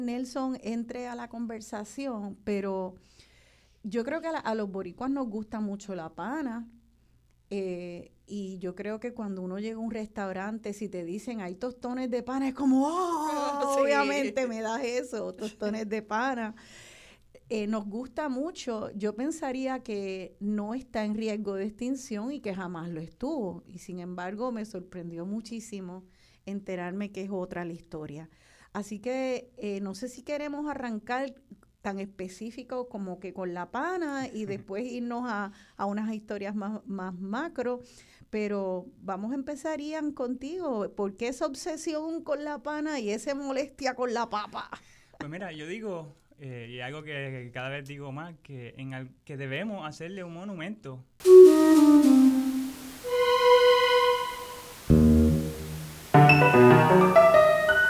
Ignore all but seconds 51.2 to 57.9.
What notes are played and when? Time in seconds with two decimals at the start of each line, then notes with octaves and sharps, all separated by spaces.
51.25 F#4
51.44 D#4
51.76 D4
52.03 C4
53.02 B4 B5 C6
54.90 D#2
56.14 D3
56.29 E7
56.41 B4
56.53 B2
56.70 D#3
56.90 F#3
57.01 D6
57.16 E5
57.34 D#5
57.69 F#6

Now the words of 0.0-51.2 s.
Nelson entre a la conversación, pero yo creo que a, la- a los boricuas nos gusta mucho la pana. eh, y yo creo que cuando uno llega a un restaurante, si te dicen hay tostones de pana, es como, ¡oh! Sí. Obviamente me das eso, tostones de pana. Eh, nos gusta mucho. Yo pensaría que no está en riesgo de extinción y que jamás lo estuvo. Y sin embargo, me sorprendió muchísimo enterarme que es otra la historia. Así que eh, no sé si queremos arrancar tan específico como que con la pana y después irnos a, a unas historias más, más macro, pero vamos a empezar, Ian, contigo. ¿Por qué esa obsesión con la pana y esa molestia con la papa? Pues mira, yo digo, eh, y algo que cada vez digo más, que, en al- que debemos hacerle un monumento